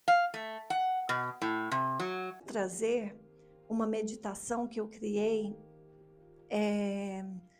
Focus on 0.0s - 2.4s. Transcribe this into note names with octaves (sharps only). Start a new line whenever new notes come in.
F5
A3
F#5
B2
A2
C3
F#3